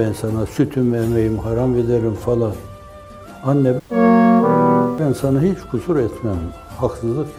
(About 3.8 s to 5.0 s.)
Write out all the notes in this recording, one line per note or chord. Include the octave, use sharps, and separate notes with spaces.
F#3 A#3 C#5
B2 E3 F#3 G3 B3